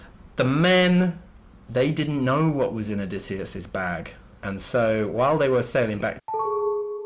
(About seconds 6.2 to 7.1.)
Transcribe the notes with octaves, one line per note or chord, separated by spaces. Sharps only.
A5
A4
C#6
G#4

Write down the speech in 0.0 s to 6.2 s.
The men, they didn't know what was in Odysseus's bag, and so while they were sailing back